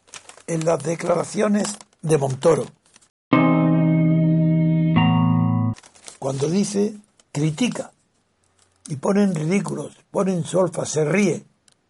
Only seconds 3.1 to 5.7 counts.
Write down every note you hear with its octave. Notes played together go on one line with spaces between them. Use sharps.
E2 C3 D#4
A2 B3 A#5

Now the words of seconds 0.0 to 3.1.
en las declaraciones de Montoro,